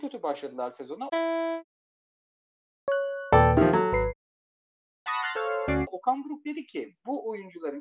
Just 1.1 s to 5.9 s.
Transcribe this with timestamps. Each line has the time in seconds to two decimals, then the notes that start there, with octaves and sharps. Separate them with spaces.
1.12 E4
2.88 C#5 F#6
3.32 D#2 A#2 A4 B4 D5 G5
3.57 D#3 F3 G4 E5 F6
3.73 F#3 A4
3.92 G#1 B4 C7
5.06 F#5 A5 B5 C#6 D#6 A#6
5.22 C6 F6 F#6 A6 A#6
5.35 A4 C5 C#5 F5
5.67 D2 C#4 F#4 D5 C7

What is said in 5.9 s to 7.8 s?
Okan Buruk dedi ki bu oyuncuların